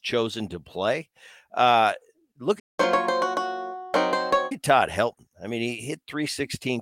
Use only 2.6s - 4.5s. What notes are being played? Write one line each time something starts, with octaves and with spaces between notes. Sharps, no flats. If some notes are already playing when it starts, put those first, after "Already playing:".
F#3 A#3 F4 C5
C#5
C5
F#4
F#4
F#3 C4 D#4 A#4
C5
C#5